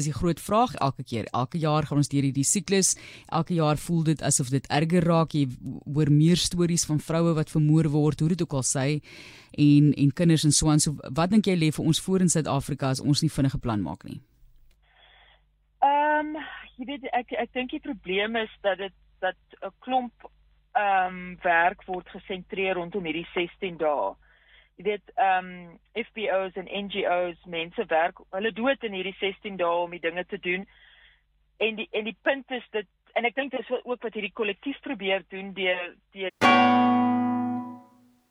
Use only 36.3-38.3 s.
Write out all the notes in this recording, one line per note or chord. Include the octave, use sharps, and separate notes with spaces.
A2 B3 C#5 G5